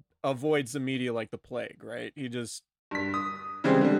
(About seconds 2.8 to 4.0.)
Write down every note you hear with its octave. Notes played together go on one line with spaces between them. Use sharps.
G2 B6
D#6
C#3 E3 G3 G#3 C4
D3 G3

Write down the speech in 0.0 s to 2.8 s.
avoids the media like the plague, right? He just